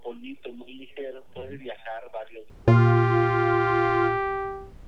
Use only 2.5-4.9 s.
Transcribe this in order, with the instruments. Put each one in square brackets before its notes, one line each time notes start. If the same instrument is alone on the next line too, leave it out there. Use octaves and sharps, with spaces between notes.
[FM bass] A#2 [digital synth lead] F4 [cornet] G4